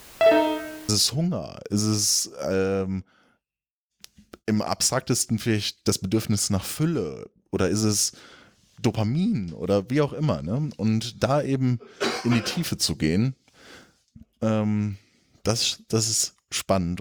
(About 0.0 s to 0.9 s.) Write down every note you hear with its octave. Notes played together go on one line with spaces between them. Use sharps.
E5
A4
D#4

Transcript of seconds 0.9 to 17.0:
es Hunger? Ist es ähm, im abstraktesten vielleicht das Bedürfnis nach Fülle? Oder ist es Dopamin oder wie auch immer? Ne? Und da eben in die Tiefe zu gehen, ähm, das, das ist spannend.